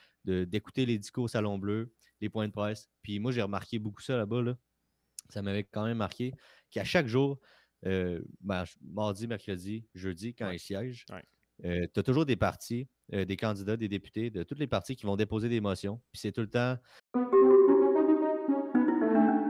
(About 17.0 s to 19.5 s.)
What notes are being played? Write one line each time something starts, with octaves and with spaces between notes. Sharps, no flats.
B3 A4
G4
C4
F#4
C#4 E4
C#4
D#4
D#4
D#4
C#4
B3 D#4
E4
A3 D#4
D4
C#4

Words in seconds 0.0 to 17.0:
d'écouter les discours au Salon Bleu, les points de presse. Puis moi, j'ai remarqué beaucoup ça là-bas, là. Ça m'avait quand même marqué qu'à chaque jour, euh, ben, mardi, mercredi, jeudi, quand ils siègent, euh, tu as toujours des partis euh, des candidats, des députés, de toutes les parties qui vont déposer des motions. Puis c'est tout le temps